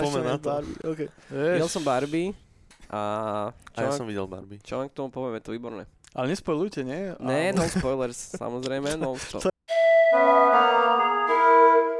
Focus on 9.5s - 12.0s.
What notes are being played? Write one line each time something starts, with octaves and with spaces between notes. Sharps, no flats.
E5
B3 C#4 B4
A#3 B3 A#5
G#4
E4 A#4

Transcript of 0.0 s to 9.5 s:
Poďme na to. Barbie. OK. Videl som Barbie a A čo, ja len, som videl Barbie. čo len k tomu povieme, je to výborné. Ale nespojlujte, nie? Ne, A- no spoilers, samozrejme, no To